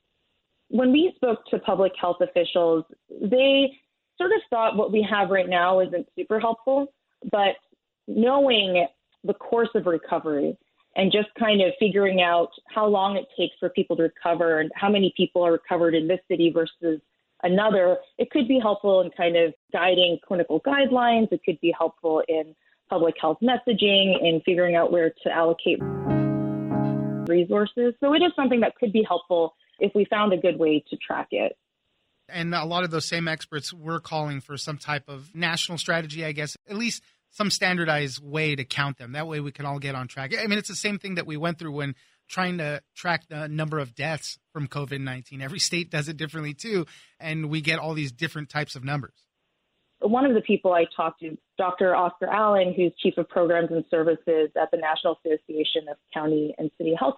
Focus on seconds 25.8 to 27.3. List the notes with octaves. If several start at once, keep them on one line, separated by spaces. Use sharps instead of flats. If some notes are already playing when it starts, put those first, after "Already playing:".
Already playing: F2 C#3 G3
C#3 G#3 D#4
C#3 G#3 D#4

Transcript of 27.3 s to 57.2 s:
resources. So it is something that could be helpful if we found a good way to track it. And a lot of those same experts were calling for some type of national strategy, I guess, at least some standardized way to count them. That way we can all get on track. I mean, it's the same thing that we went through when trying to track the number of deaths from COVID 19. Every state does it differently too, and we get all these different types of numbers. One of the people I talked to, Dr. Oscar Alleyne, who's Chief of Programs and Services at the National Association of County and City Health